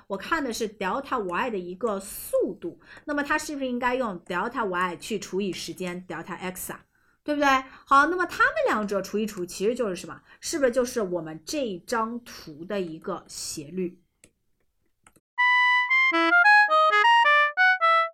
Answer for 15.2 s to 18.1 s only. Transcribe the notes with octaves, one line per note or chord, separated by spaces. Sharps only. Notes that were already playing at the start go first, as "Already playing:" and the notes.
B5
C6
E4
F5
G#5
D#5
G#4
A#5
D5
F#5
E5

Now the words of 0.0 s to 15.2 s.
我看的是 delta y 的一个速度，那么它是不是应该用 delta y 去除以时间 delta x 啊？对不对？好，那么它们两者除一除，其实就是什么？是不是就是我们这张图的一个斜率？